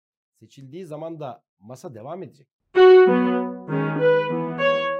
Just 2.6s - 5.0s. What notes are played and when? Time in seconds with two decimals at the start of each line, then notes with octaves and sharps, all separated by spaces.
2.75 F#4
3.07 F#3 B3
3.68 D#3 G#3 C#4
3.99 B4
4.29 E3 B3
4.59 C#5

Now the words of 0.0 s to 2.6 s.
Seçildiği zaman da masa devam edecek.